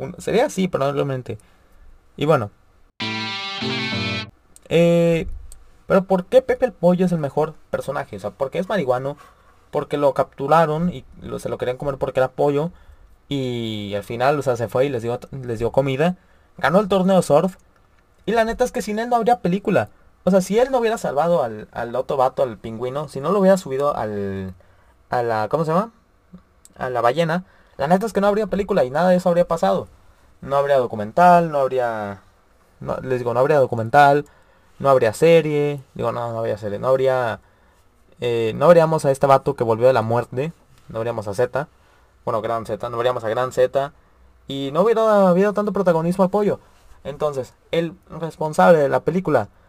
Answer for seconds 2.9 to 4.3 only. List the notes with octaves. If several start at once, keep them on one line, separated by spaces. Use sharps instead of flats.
A2 G3
A2 C3 A3
A#3
A3
G2 A#2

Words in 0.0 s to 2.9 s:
sería así probablemente. Y bueno.